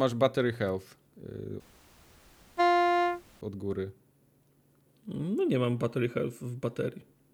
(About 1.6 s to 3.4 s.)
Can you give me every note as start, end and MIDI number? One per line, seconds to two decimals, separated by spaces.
2.59 3.13 65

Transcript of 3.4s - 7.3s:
od góry. No nie mam battery health w baterii.